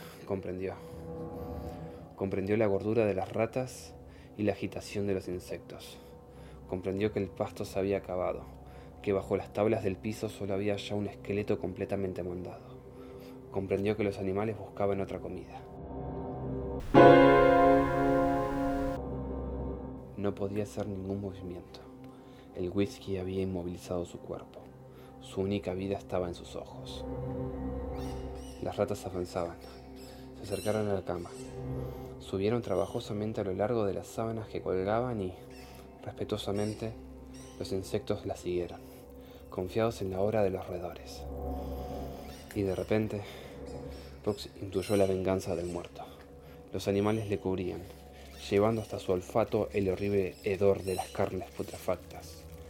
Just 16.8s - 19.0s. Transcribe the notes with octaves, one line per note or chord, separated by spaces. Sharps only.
C#3 C#4 F4 B4 C5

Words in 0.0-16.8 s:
comprendió. Comprendió la gordura de las ratas y la agitación de los insectos. Comprendió que el pasto se había acabado que bajo las tablas del piso solo había ya un esqueleto completamente mondado. Comprendió que los animales buscaban otra comida.